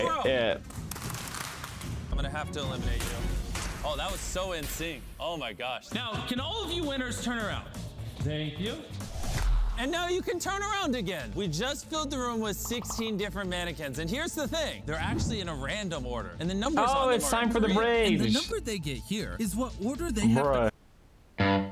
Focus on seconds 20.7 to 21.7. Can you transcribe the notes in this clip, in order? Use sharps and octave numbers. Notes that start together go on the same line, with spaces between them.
G2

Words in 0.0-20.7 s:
throw. Yeah. I'm gonna have to eliminate you. Oh, that was so in sync. Oh my gosh. Now, can all of you winners turn around? Thank you. And now you can turn around again. We just filled the room with 16 different mannequins. And here's the thing. They're actually in a random order. And the numbers Oh, on them it's are time for the three. And the number they get here is what order they have Bruh.